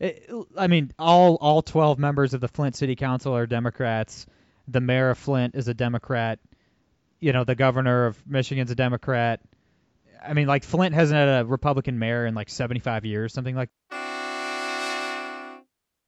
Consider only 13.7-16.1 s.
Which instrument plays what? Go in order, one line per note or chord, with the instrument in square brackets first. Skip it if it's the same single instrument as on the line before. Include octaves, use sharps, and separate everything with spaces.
[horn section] C4 D4 E4 F#4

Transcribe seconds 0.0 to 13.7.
I mean, all all 12 members of the Flint City Council are Democrats. The mayor of Flint is a Democrat. You know, the governor of Michigan's a Democrat. I mean, like Flint hasn't had a Republican mayor in like 75 years, something like